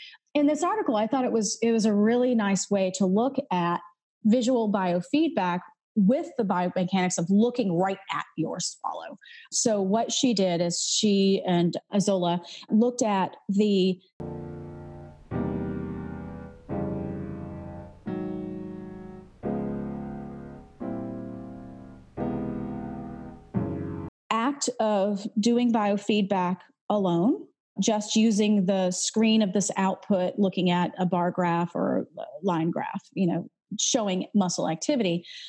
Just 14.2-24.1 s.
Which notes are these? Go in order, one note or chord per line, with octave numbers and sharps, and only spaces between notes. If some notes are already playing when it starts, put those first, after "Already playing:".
Already playing: F2 D3 F3 A#3
E2 C3 D#3 G3 A#3
G1 F2 C#3 E3 G3
G#2 D#3 F#3
C#2 C#3 F3 G#3 B3
A#2 G3 C4 E4
C#2 C3 E3 G#3 B3
G#1 F#2 C#3 E3